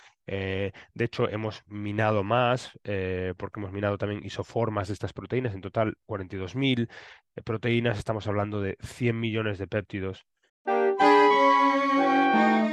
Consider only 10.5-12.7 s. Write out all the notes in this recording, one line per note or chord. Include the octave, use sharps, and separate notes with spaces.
A#3 D4 G4
D4 G#4 G5 B5
C#4 C#6
E3 F#4 G5
A3 D#4